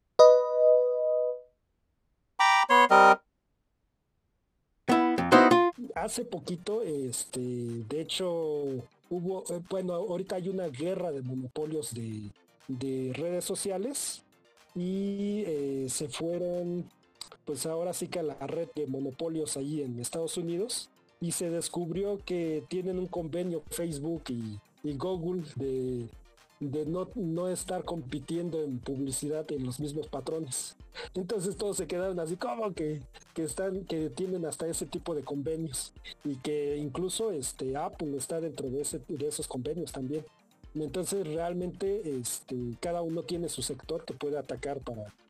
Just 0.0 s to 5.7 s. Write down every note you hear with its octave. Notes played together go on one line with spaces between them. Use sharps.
B4 D#5
G5 A#5 B5 D6
B3 C#5 C6
G3 C4 A#4 D#5
B3 E4
F2
B3 D#4 E4 F#4 C5
F4